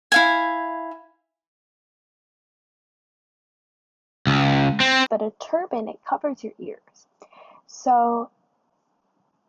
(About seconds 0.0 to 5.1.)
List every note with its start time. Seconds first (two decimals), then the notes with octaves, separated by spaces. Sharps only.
0.12 E4 F5 G#5
4.27 C#2
4.80 C4